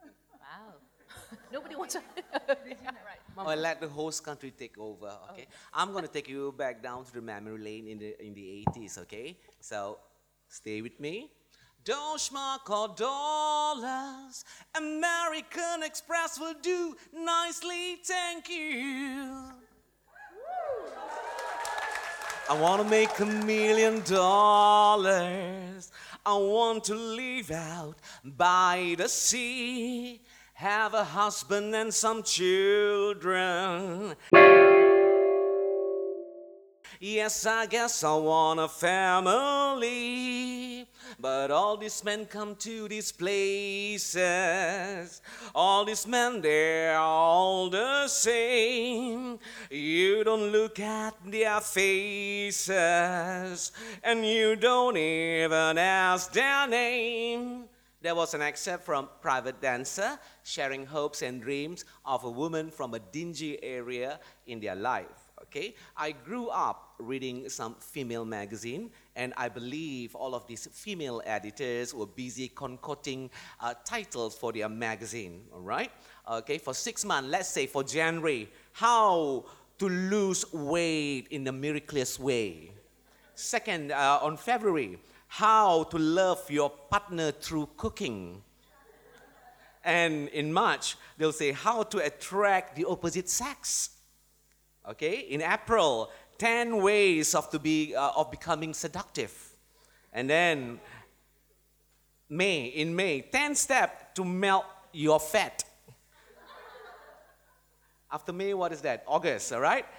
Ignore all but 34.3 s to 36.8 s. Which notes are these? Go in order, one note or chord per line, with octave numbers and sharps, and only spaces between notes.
F4 G4 C#5 D5 E5 F5